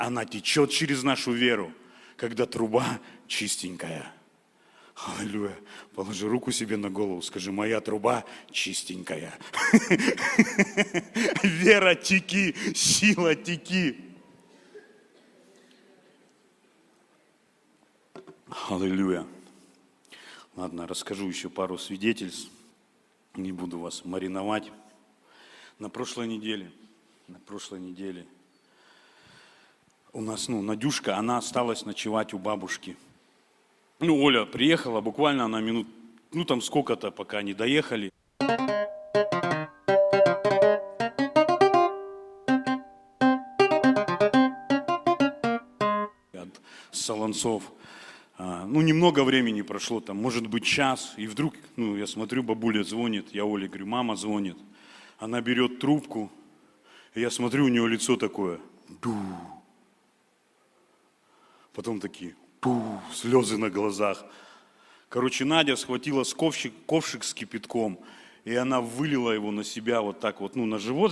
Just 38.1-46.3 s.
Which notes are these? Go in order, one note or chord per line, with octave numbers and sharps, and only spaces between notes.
C#4
A#3
C4
G#3
G#3
F3
F3
D#3
G3
G3
F3
G#3
G3
G#3
A#3
C#4
D#4
F4
G4
F4
C4
C4
C4
G4
D#4
C4
G#3
F3
G#3
C4
C#4
F4
F4
C#4
A#3
G#3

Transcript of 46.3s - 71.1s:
от Солонцов. А, ну, немного времени прошло, там, может быть, час, и вдруг, ну, я смотрю, бабуля звонит, я Оле говорю, мама звонит. Она берет трубку, и я смотрю, у нее лицо такое, ду. Потом такие, пу, слезы на глазах. Короче, Надя схватила ковшик, ковшик с кипятком, и она вылила его на себя вот так вот, ну, на живот